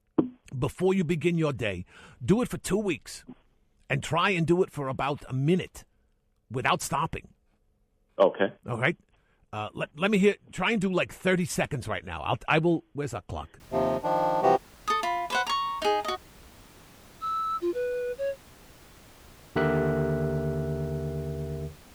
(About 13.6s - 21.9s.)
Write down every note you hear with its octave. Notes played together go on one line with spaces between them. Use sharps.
D#2 C3 F3
D#3 F3 D4
C3 E3 F3 G3 F#4 G4
A4 D#6
F4 B5
B4 C5 F#5
A#5 C#6
D#4 G#4
F#4 D#5
E6
F4
B4
C#5
D#2 D3 G4 A#4 E5 F#6